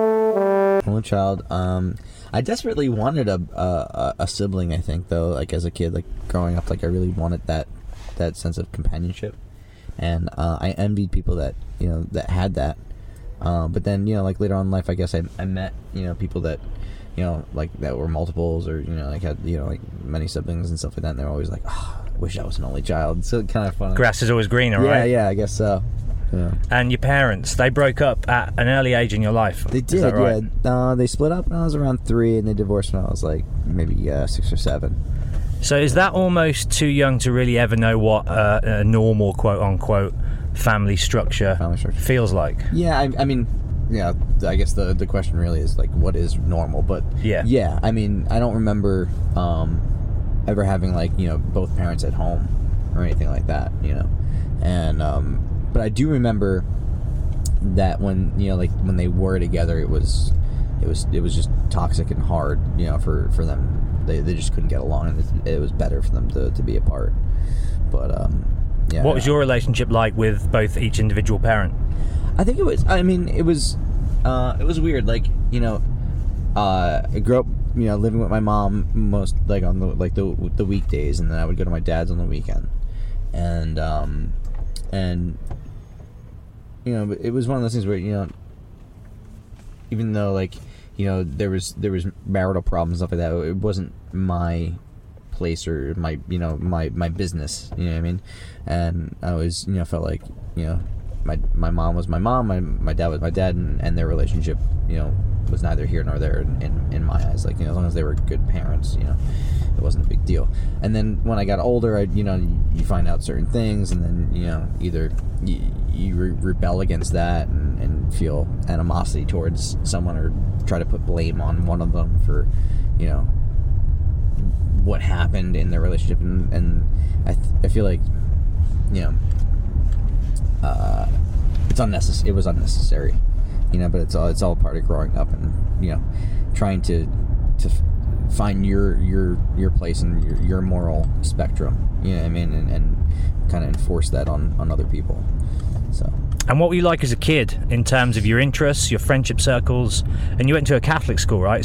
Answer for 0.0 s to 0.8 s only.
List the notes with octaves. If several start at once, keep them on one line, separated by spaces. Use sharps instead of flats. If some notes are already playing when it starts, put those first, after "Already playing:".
Already playing: A3
G3